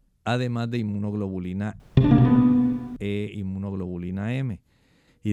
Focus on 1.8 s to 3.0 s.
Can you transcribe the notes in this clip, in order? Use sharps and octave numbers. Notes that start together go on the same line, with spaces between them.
C3
D4
A#3
B2
B3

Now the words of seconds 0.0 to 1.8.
además de inmunoglobulina